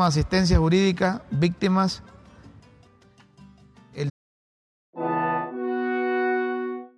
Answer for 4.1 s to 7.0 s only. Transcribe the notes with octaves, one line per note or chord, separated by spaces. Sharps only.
C#2 E3 B3 A5
B3 F#4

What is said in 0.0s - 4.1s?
de Asistencia Jurídica Víctimas, el